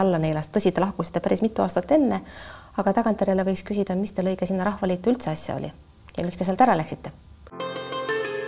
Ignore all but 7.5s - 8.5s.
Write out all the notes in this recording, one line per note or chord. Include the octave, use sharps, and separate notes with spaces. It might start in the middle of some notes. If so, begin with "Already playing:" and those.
Already playing: F2 C3 F3 A3
C5
C5
C5
A4
G#4